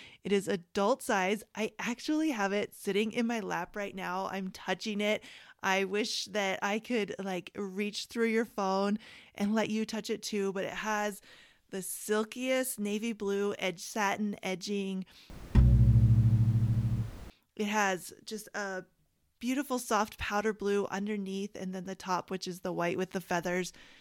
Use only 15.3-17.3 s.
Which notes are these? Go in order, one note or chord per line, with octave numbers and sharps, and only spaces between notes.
B1 A2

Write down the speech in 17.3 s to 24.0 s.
It has just a beautiful soft powder blue underneath and then the top which is the white with the feathers.